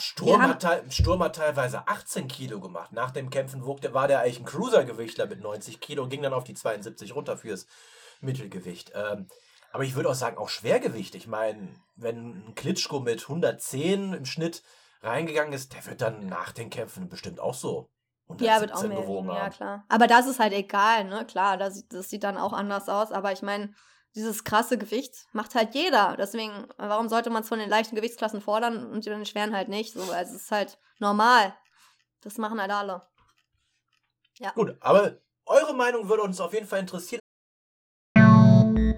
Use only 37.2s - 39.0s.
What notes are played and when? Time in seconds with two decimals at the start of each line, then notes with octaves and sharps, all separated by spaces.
38.16 A#2 C#3 F#3 A3
38.76 A#1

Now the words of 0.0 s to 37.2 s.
Sturm haben- hat, Sturm hat teilweise 18 Kilo gemacht. Nach dem Kämpfen wog der, war der eigentlich ein Cruisergewichtler mit 90 Kilo und ging dann auf die 72 runter fürs Mittelgewicht. Ähm, aber ich würde auch sagen, auch Schwergewicht. Ich meine, wenn ein Klitschko mit 110 im Schnitt reingegangen ist, der wird dann nach den Kämpfen bestimmt auch so Ja, wird auch 117 mehr gewogen ja klar. Aber das ist halt egal, ne? Klar, das, sieht- das sieht dann auch anders aus, aber ich meine, dieses krasse Gewicht macht halt jeder. Deswegen, warum sollte man es von den leichten Gewichtsklassen fordern und den schweren halt nicht? So, also es ist halt normal. Das machen halt alle. Gut, aber eure Meinung würde uns auf jeden Fall interessieren.